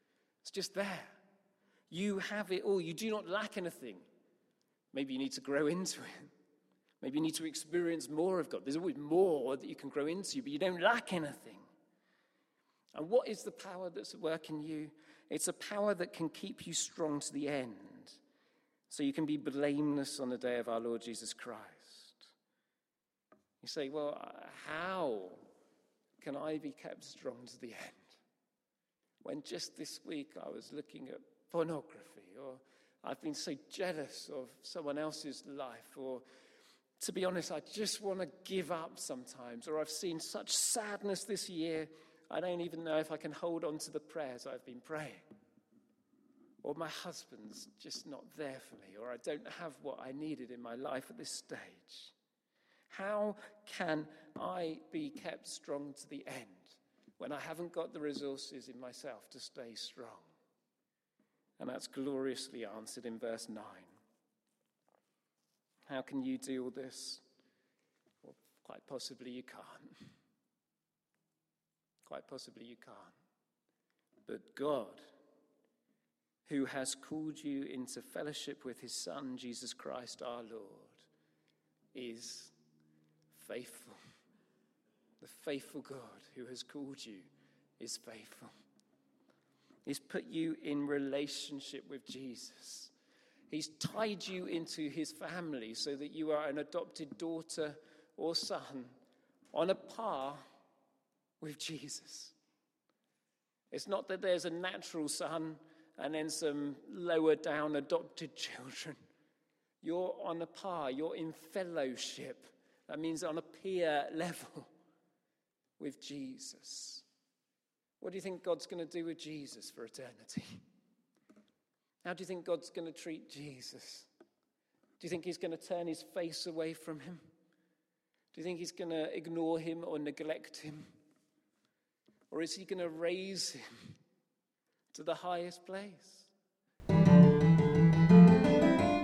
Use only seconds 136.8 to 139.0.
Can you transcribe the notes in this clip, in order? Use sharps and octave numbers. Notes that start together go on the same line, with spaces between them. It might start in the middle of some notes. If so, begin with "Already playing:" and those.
E3 G3
D3 F3
D3
E3
D3
E3
E3
F3 A3
A3 C4
B3 D4
C4 E4
D4 F4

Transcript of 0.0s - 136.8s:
It's just there. You have it all. You do not lack anything. Maybe you need to grow into it. Maybe you need to experience more of God. There's always more that you can grow into, but you don't lack anything. And what is the power that's at work in you? It's a power that can keep you strong to the end, so you can be blameless on the day of our Lord Jesus Christ. You say, well, uh, how can I be kept strong to the end? When just this week I was looking at pornography, or I've been so jealous of someone else's life, or to be honest, I just want to give up sometimes, or I've seen such sadness this year, I don't even know if I can hold on to the prayers I've been praying. Or my husband's just not there for me, or I don't have what I needed in my life at this stage. How can I be kept strong to the end when I haven't got the resources in myself to stay strong? And that's gloriously answered in verse 9. How can you do all this? Well, quite possibly you can't. Quite possibly you can't. But God, who has called you into fellowship with his Son, Jesus Christ our Lord, is faithful. The faithful God who has called you is faithful. He's put you in relationship with Jesus. He's tied you into his family so that you are an adopted daughter or son on a par with Jesus. It's not that there's a natural son and then some lower down adopted children. You're on a par, you're in fellowship that means on a peer level with Jesus. What do you think God's going to do with Jesus for eternity? How do you think God's going to treat Jesus? Do you think he's going to turn his face away from him? Do you think he's going to ignore him or neglect him? Or is he going to raise him to the highest place?